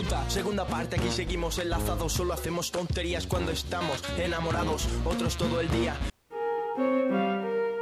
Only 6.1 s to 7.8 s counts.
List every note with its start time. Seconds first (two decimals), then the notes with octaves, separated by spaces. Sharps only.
6.32 G#4 A#4
6.76 C4 C#5
7.10 G3 F5
7.42 A#4